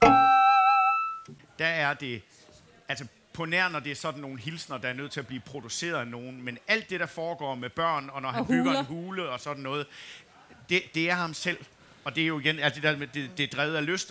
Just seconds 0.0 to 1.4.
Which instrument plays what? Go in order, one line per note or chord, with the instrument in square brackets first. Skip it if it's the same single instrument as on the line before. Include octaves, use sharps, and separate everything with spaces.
[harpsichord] A#3 C#4 [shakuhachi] G5 [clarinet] E6